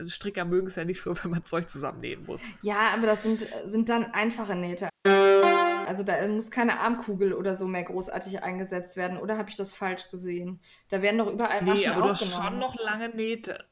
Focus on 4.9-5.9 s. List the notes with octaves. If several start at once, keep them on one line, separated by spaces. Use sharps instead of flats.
G3
F4